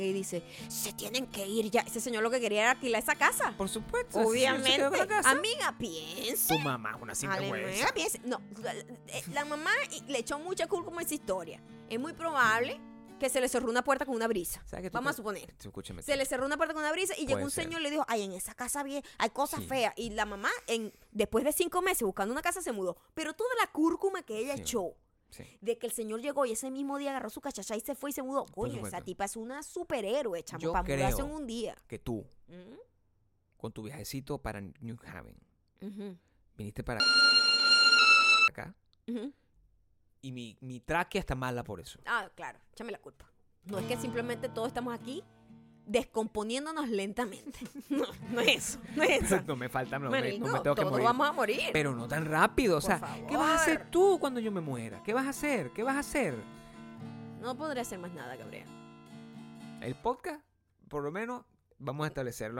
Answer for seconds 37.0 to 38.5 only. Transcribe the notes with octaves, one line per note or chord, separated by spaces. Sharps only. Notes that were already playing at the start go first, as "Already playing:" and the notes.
Already playing: F6
F6
E6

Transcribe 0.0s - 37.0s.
y dice, se tienen que ir ya. Ese señor lo que quería era alquilar esa casa. Por supuesto. Obviamente. la casa. Amiga, piensa. Tu mamá es una sinvergüenza. No, la, eh, la mamá le echó mucha culpa a esa historia. Es muy probable que se le cerró una puerta con una brisa. ¿Sabes que tú Vamos a te- suponer. Escúchame. Se le cerró una puerta con una brisa y llegó Puede un ser. señor y le dijo, ay, en esa casa bien, hay cosas Sí. feas. Y la mamá, en, después de cinco meses buscando una casa, se mudó. Pero toda la cúrcuma que ella Sí. echó Sí. De que el señor llegó y ese mismo día agarró su cachacha y se fue y se mudó. Coño, esa tipa es una superhéroe, chamo, Yo para mudarse creo. en un día. Que tú, con tu viajecito para New Haven, ujú, viniste para